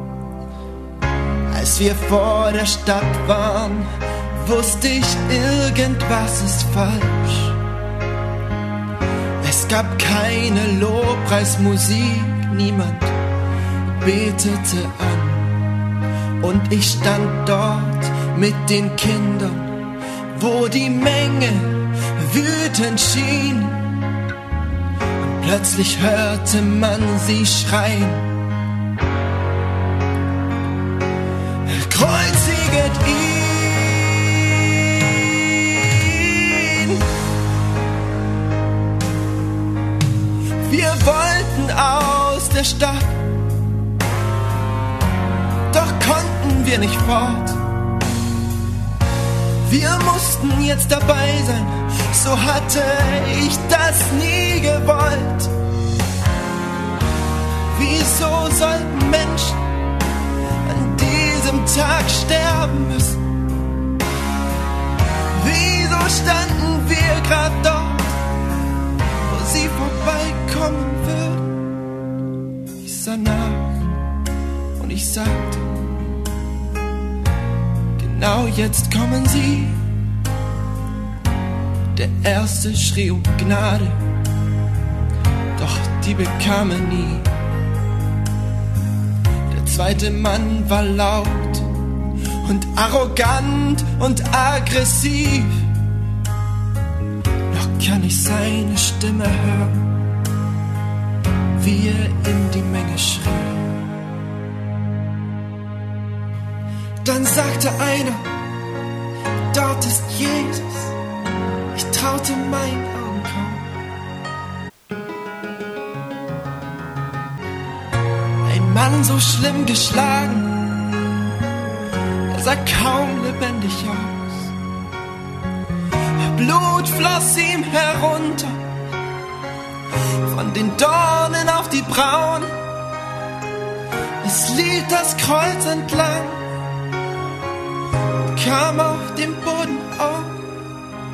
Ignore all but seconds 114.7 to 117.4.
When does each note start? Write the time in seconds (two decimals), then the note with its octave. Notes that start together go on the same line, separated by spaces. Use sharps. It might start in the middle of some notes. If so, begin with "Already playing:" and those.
114.91 G#3
115.09 E4
115.26 G#3
115.43 G#3
115.60 G#3
115.76 C#4
115.94 C#3
116.11 C#4
116.28 E2
116.45 C#3
116.62 C#3
116.79 E2
116.96 C#3
117.13 C#3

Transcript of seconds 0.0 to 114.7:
Als wir vor der Stadt waren, wusste ich, irgendwas ist falsch. Es gab keine Lobpreismusik, niemand betete an. Und ich stand dort mit den Kindern, wo die Menge wütend schien. Und plötzlich hörte man sie schreien. Der Stadt, doch konnten wir nicht fort. Wir mussten jetzt dabei sein, so hatte ich das nie gewollt. Wieso sollten Menschen an diesem Tag sterben müssen? Wieso standen wir gerade dort, wo sie vorbeikommen würden? Sah nach und ich sagte, genau jetzt kommen sie. Der erste schrie um Gnade, doch die bekam er nie. Der zweite Mann war laut und arrogant und aggressiv. Noch kann ich seine Stimme hören, wie er in die Menge schrie. Dann sagte einer, dort ist Jesus. Ich traute meinen Augen kaum.